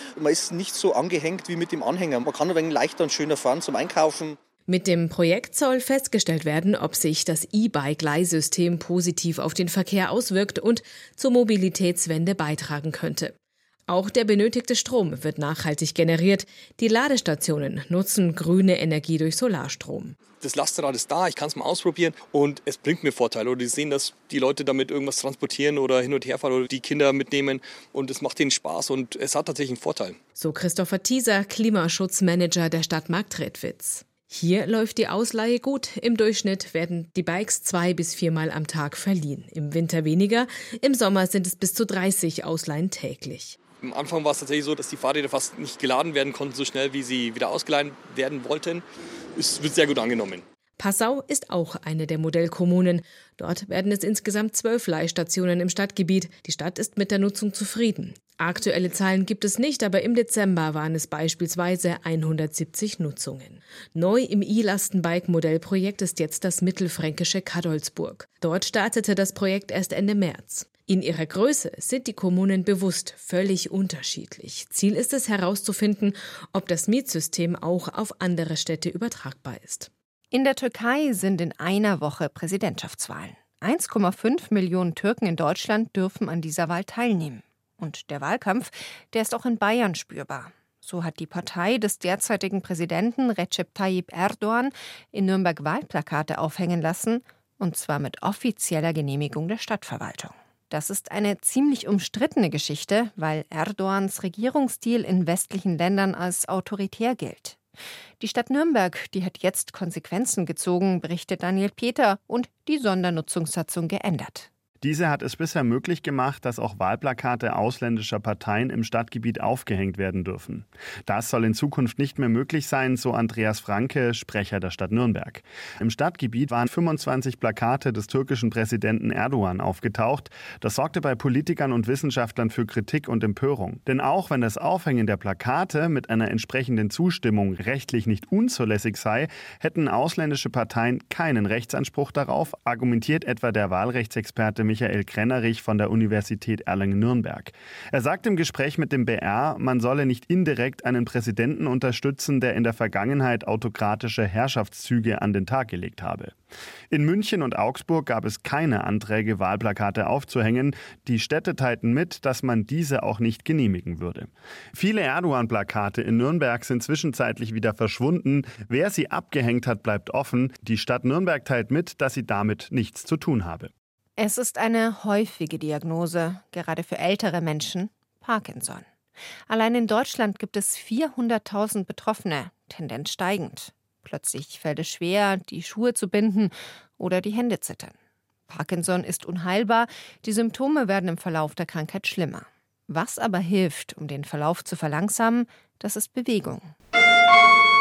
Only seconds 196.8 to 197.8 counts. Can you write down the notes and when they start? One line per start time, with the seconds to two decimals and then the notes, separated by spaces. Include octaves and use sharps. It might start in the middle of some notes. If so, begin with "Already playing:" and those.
196.94 F5
197.30 C#6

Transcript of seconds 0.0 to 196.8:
Man ist nicht so angehängt wie mit dem Anhänger. Man kann ein wenig leichter und schöner fahren zum Einkaufen. Mit dem Projekt soll festgestellt werden, ob sich das E-Bike-Leihsystem positiv auf den Verkehr auswirkt und zur Mobilitätswende beitragen könnte. Auch der benötigte Strom wird nachhaltig generiert. Die Ladestationen nutzen grüne Energie durch Solarstrom. Das Lastenrad ist da, ich kann es mal ausprobieren und es bringt mir Vorteile. Oder die sehen, dass die Leute damit irgendwas transportieren oder hin und her fahren oder die Kinder mitnehmen und es macht ihnen Spaß und es hat tatsächlich einen Vorteil. So Christopher Thieser, Klimaschutzmanager der Stadt Marktredwitz. Hier läuft die Ausleihe gut. Im Durchschnitt werden die Bikes zwei bis viermal am Tag verliehen. Im Winter weniger. Im Sommer sind es bis zu 30 Ausleihen täglich. Am Anfang war es tatsächlich so, dass die Fahrräder fast nicht geladen werden konnten, so schnell wie sie wieder ausgeleihen werden wollten. Es wird sehr gut angenommen. Passau ist auch eine der Modellkommunen. Dort werden es insgesamt zwölf Leihstationen im Stadtgebiet. Die Stadt ist mit der Nutzung zufrieden. Aktuelle Zahlen gibt es nicht, aber im Dezember waren es beispielsweise 170 Nutzungen. Neu im E-Lastenbike-Modellprojekt ist jetzt das mittelfränkische Kadolsburg. Dort startete das Projekt erst Ende März. In ihrer Größe sind die Kommunen bewusst völlig unterschiedlich. Ziel ist es herauszufinden, ob das Mietsystem auch auf andere Städte übertragbar ist. In der Türkei sind in einer Woche Präsidentschaftswahlen. 1,5 Millionen Türken in Deutschland dürfen an dieser Wahl teilnehmen. Und der Wahlkampf, der ist auch in Bayern spürbar. So hat die Partei des derzeitigen Präsidenten Recep Tayyip Erdogan in Nürnberg Wahlplakate aufhängen lassen, und zwar mit offizieller Genehmigung der Stadtverwaltung. Das ist eine ziemlich umstrittene Geschichte, weil Erdogans Regierungsstil in westlichen Ländern als autoritär gilt. Die Stadt Nürnberg, die hat jetzt Konsequenzen gezogen, berichtet Daniel Peter, und die Sondernutzungssatzung geändert. Diese hat es bisher möglich gemacht, dass auch Wahlplakate ausländischer Parteien im Stadtgebiet aufgehängt werden dürfen. Das soll in Zukunft nicht mehr möglich sein, so Andreas Franke, Sprecher der Stadt Nürnberg. Im Stadtgebiet waren 25 Plakate des türkischen Präsidenten Erdogan aufgetaucht. Das sorgte bei Politikern und Wissenschaftlern für Kritik und Empörung. Denn auch wenn das Aufhängen der Plakate mit einer entsprechenden Zustimmung rechtlich nicht unzulässig sei, hätten ausländische Parteien keinen Rechtsanspruch darauf, argumentiert etwa der Wahlrechtsexperte Michael Krennerich von der Universität Erlangen-Nürnberg. Er sagt im Gespräch mit dem BR, man solle nicht indirekt einen Präsidenten unterstützen, der in der Vergangenheit autokratische Herrschaftszüge an den Tag gelegt habe. In München und Augsburg gab es keine Anträge, Wahlplakate aufzuhängen. Die Städte teilten mit, dass man diese auch nicht genehmigen würde. Viele Erdogan-Plakate in Nürnberg sind zwischenzeitlich wieder verschwunden. Wer sie abgehängt hat, bleibt offen. Die Stadt Nürnberg teilt mit, dass sie damit nichts zu tun habe. Es ist eine häufige Diagnose, gerade für ältere Menschen, Parkinson. Allein in Deutschland gibt es 400.000 Betroffene, Tendenz steigend. Plötzlich fällt es schwer, die Schuhe zu binden oder die Hände zittern. Parkinson ist unheilbar, die Symptome werden im Verlauf der Krankheit schlimmer. Was aber hilft, um den Verlauf zu verlangsamen, das ist Bewegung.